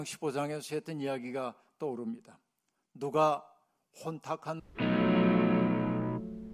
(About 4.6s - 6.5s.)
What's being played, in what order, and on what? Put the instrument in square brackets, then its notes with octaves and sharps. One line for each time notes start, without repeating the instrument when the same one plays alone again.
[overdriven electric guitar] B2 D#4 [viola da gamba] F3 F#3 A3